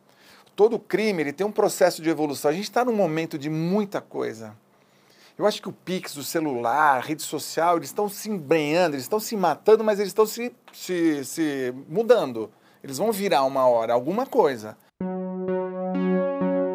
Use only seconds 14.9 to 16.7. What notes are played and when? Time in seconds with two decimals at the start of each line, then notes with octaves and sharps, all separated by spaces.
15.00 F#3
15.48 F#3
15.94 C#4
16.41 F#3